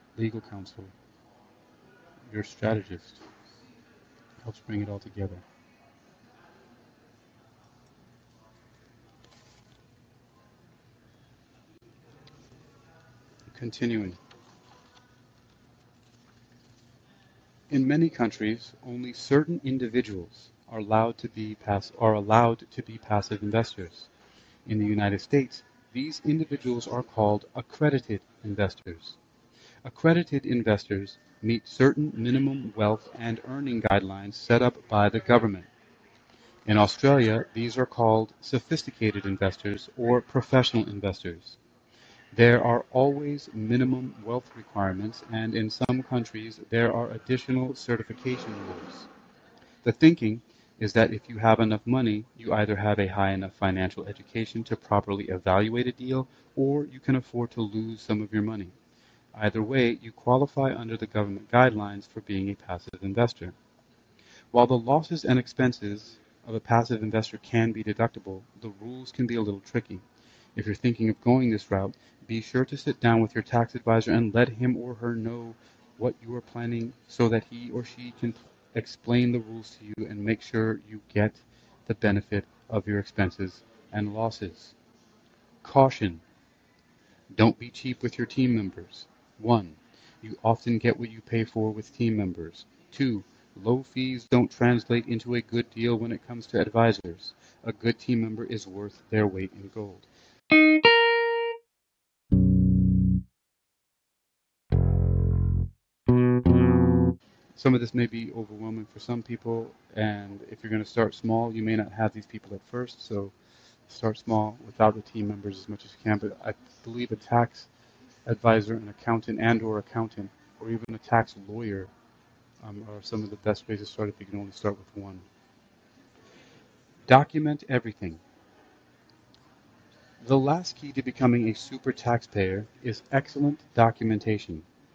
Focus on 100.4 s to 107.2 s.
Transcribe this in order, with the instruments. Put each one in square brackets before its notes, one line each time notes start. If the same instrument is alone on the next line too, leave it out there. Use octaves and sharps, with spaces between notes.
[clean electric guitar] D#4
A#4
[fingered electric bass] B1 F#2
[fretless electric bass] F1
B2
F2 B2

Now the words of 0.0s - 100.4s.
legal counsel, your strategist helps bring it all together. Continuing. In many countries, only certain individuals are allowed to be pass- are allowed to be passive investors. In the United States, these individuals are called accredited investors. Accredited investors meet certain minimum wealth and earning guidelines set up by the government. In Australia, these are called sophisticated investors or professional investors. There are always minimum wealth requirements, and in some countries, there are additional certification rules. The thinking is that if you have enough money, you either have a high enough financial education to properly evaluate a deal, or you can afford to lose some of your money. Either way, you qualify under the government guidelines for being a passive investor. While the losses and expenses of a passive investor can be deductible, the rules can be a little tricky. If you're thinking of going this route, be sure to sit down with your tax advisor and let him or her know what you are planning so that he or she can explain the rules to you and make sure you get the benefit of your expenses and losses. Caution. Don't be cheap with your team members. 1. You often get what you pay for with team members. 2. Low fees don't translate into a good deal when it comes to advisors. A good team member is worth their weight in gold.